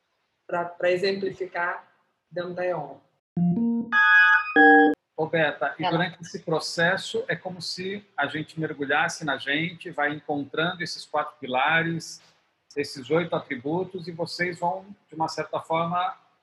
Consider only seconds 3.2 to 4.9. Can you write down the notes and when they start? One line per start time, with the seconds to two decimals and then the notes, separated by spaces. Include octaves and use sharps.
3.37 F3
3.56 A#3
3.92 A5 D#6 F#6 G#6
4.35 D#6
4.56 D4 A#4 G5 G#6